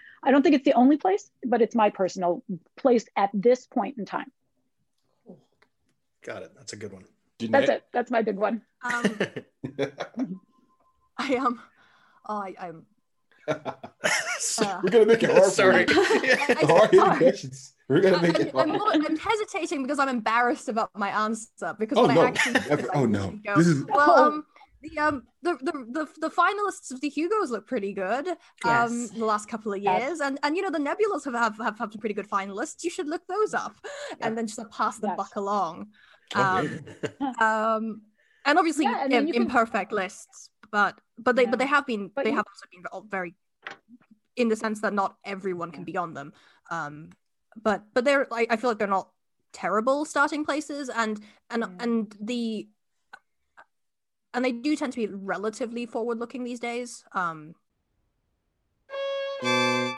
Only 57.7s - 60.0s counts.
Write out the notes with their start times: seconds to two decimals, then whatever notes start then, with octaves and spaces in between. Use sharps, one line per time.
58.91 C#5
59.42 B2 C5 A5 D6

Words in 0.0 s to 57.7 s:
I don't think it's the only place, but it's my personal place at this point in time. Got it. That's a good one. That's it. That's my big one. um, I am. oh, I, I'm. Uh, We're gonna make it hard. Sorry. For you. I- Hard I- questions. We're gonna make it I'm, I'm, I'm hesitating because I'm embarrassed about my answer because Oh what no! I actually Never- oh no! go. This is well um the um the, the the the finalists of the Hugos look pretty good um Yes. the last couple of Yes. years and and you know the Nebulas have have, have, have some pretty good finalists you should look those up and then just pass the Yes. buck along Okay. Um um and obviously Yeah, and then im- you can- imperfect lists but but they but they have been But they you- have also been very in the sense that not everyone can be on them um but but they're I, I feel like they're not terrible starting places and and Yeah. and the and they do tend to be relatively forward looking these days um